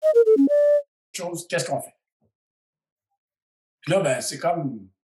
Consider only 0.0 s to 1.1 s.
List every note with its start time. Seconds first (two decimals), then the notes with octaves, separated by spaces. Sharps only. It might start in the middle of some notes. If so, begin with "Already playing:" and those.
0.03 D#5
0.15 A#4
0.26 A4
0.37 C#4
0.49 D5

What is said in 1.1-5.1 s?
chose, qu'est-ce qu'on fait? Puis là, ben, c'est comme,